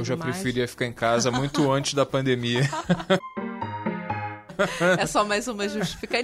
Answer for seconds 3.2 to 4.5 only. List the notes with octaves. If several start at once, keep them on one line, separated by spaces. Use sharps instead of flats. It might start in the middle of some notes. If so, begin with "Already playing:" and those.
Already playing: C6
G3 A#3
G#2 A#5
F3 G#3
G#2 G#5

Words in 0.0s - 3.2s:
Eu já mais. preferia ficar em casa muito antes da pandemia.